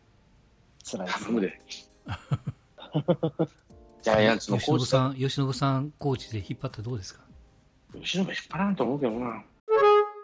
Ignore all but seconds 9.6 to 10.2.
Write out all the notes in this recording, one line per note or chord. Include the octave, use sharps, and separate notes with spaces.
A4
C#5
G#4